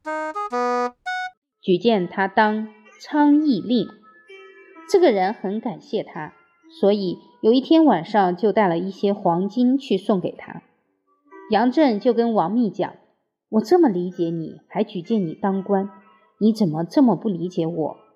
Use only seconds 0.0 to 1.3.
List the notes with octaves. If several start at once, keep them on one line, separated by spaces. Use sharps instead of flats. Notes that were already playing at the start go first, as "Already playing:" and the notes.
D#4
G#4
B3
F#5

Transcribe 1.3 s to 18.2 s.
举荐他当昌邑令。这个人很感谢他。所以有一天晚上，就带了一些黄金去送给他。杨震就跟王密讲：“我这么理解你，还举荐你当官，你怎么这么不理解我，